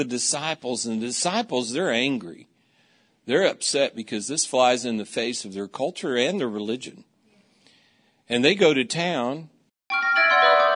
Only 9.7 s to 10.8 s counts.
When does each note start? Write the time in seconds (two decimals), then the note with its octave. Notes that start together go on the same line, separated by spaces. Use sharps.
9.90 G5 C#6 F6
10.02 A#6
10.16 E5 E6 G#6 A6 D7 F#7
10.30 D5 F#5 C6 E6
10.42 B4 E5 B5 D#6 E6
10.60 D6 G6